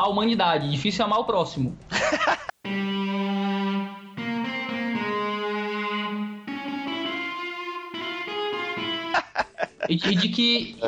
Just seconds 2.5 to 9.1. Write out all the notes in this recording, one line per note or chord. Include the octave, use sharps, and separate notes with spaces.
G3
A#3
C4
A#3
G#3
C#4
C#4
E4
F4
E4
F4
G#4
F4
E4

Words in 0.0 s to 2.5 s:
a humanidade, difícil amar o próximo.